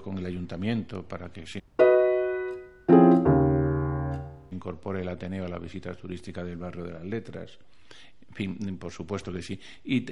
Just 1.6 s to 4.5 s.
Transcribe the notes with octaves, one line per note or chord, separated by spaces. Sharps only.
F#4 B4 D#5
F3 C4 C#4 E4 G#4
D#2 C#3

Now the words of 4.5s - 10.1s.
incorpore el Ateneo a las visitas turísticas del barrio de las letras. En fin, por supuesto que sí. Y,